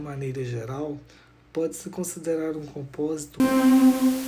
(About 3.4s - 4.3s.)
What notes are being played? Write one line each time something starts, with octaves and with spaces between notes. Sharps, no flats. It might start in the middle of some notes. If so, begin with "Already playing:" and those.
Already playing: C4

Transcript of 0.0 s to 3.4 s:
maneira geral, pode-se considerar um compósito